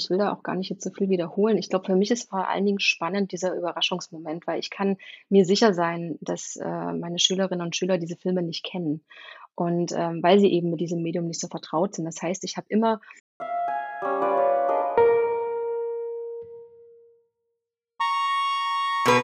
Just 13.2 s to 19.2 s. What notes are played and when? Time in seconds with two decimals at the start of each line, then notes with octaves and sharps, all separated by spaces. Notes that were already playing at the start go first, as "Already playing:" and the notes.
13.40 E5 F5
13.68 G#5
14.02 G3 C#4
14.22 F4 B4 D5
14.37 C#5
14.68 D4 G#4 A#4 D#5
14.98 A#4
18.00 A#5 C#6
19.06 B2 B4